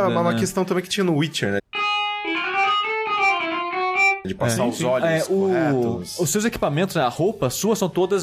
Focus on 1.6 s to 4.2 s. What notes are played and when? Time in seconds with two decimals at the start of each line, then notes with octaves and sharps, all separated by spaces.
1.75 G#4
2.24 E4
2.35 F4
2.44 F#4
2.54 G4
2.63 G#4
2.85 A4
3.07 G#4
3.18 G4
3.29 F4
3.40 E4
3.52 F4
3.73 F#4
3.95 G4